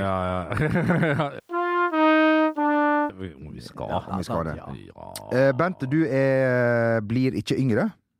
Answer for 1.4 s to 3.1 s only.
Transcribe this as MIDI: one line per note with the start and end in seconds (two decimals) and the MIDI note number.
1.51 1.86 65
1.92 2.46 63
2.57 3.05 62